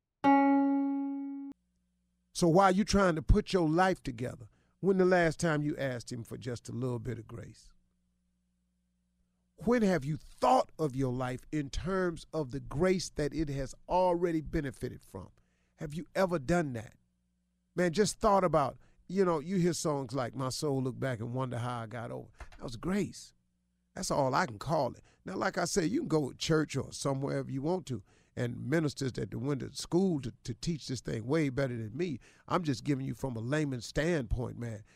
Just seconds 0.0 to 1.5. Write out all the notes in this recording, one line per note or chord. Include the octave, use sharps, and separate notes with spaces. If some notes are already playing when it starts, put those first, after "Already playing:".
C#4